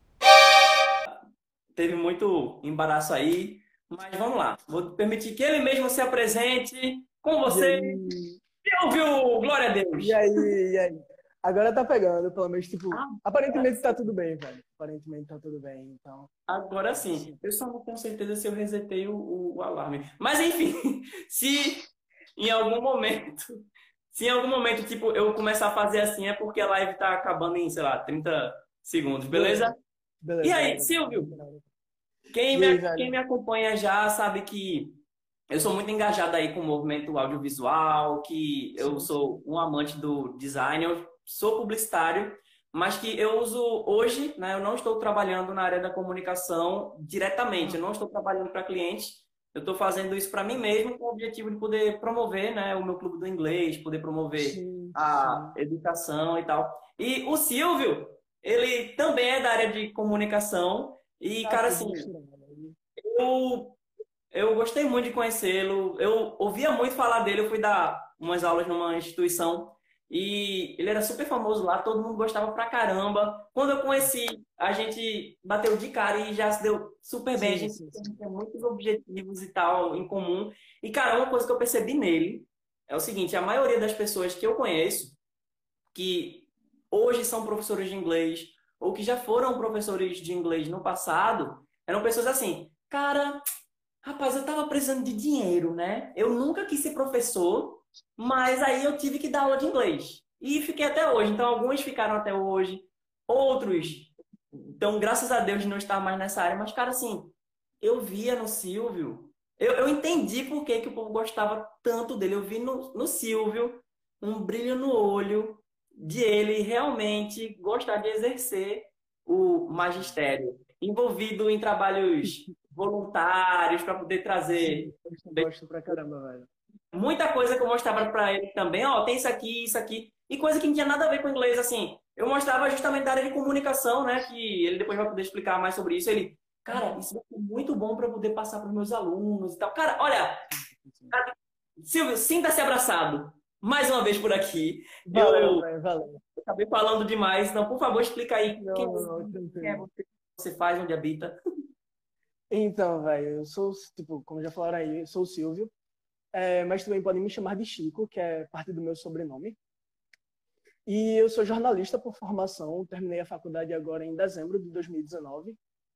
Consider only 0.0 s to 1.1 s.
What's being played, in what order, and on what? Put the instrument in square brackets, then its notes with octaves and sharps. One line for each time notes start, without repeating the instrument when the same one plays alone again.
[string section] C#5 D#5 G5 D6